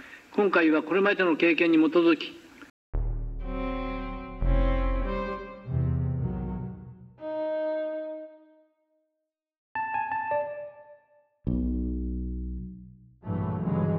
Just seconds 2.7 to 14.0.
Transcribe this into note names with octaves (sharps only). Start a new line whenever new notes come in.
D#1
F#3 C4
F1 C4 C#4 E4
G3 C5
E2 G#2 C3
B1 G#2 D#3 F#3
D#4
A5
G#5
A5
D5
B1
A#1 G2 A#2 E3 F#3 A3
G1 G2 C#3 E3 F#3 G#3